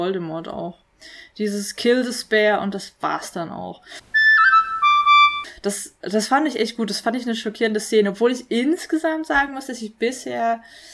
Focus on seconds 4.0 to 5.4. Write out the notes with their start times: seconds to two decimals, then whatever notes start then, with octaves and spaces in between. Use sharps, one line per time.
4.14 A6
4.37 E6
4.44 G6
4.51 E6
4.82 D6
5.05 D6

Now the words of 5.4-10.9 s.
Das, das fand ich echt gut. Das fand ich eine schockierende Szene, obwohl ich insgesamt sagen muss, dass ich bisher,